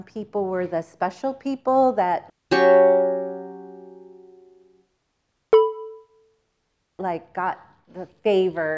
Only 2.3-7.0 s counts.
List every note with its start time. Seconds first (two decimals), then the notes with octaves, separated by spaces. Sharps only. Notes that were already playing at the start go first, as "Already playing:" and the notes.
2.51 F#3 C#4 G4 C#6
5.53 A4 B5